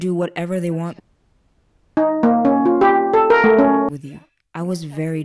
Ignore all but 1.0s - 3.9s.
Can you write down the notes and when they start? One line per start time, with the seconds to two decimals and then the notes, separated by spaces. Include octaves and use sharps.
1.97 D#4
2.23 A#3
2.45 C#4
2.65 F4
2.81 G4
3.14 A4
3.30 A#4
3.44 A3
3.59 C#4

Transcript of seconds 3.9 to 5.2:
with you. I was very